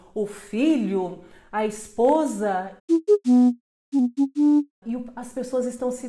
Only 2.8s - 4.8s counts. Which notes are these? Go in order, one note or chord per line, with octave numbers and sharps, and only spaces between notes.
E4
G#4
B3
C#4
B3
C#4
D4